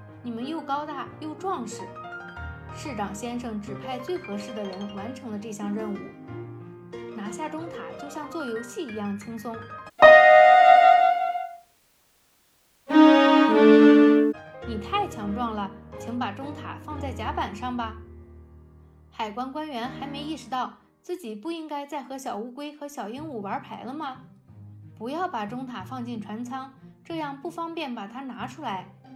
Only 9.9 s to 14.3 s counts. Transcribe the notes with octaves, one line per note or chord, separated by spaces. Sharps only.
D#5 F5 F#5
C#4 D#4
A3 D4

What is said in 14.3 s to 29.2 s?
你太强壮了，请把钟塔放在甲板上吧。海关官员还没意识到自己不应该再和小乌龟和小鹦鹉玩牌了吗？不要把钟塔放进船舱，这样不方便把它拿出来。